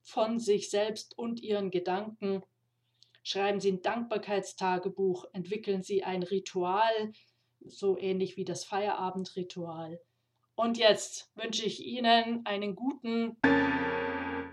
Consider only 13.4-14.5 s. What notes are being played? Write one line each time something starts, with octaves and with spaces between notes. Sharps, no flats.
F2 C#3 A#3 C#4 A6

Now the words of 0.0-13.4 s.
von sich selbst und Ihren Gedanken, schreiben Sie ein Dankbarkeitstagebuch, entwickeln Sie ein Ritual, so ähnlich wie das Feierabendritual. Und jetzt wünsche ich Ihnen einen guten,